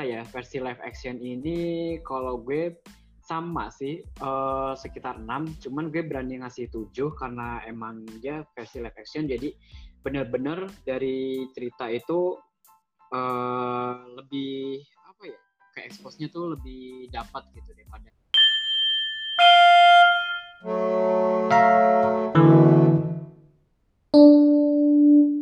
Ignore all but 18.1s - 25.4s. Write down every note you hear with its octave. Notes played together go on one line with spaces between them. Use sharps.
A6 G7
F5 F6 D#7 G7
F#3 A3
E5 F5 A#5
F#2 B2 D3 E3 A3
D4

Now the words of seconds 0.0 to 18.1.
ya versi live action ini kalau gue sama sih uh, sekitar 6 cuman gue berani ngasih 7 karena emang dia versi live action jadi bener-bener dari cerita itu uh, lebih apa ya ke expose-nya tuh lebih dapat gitu daripada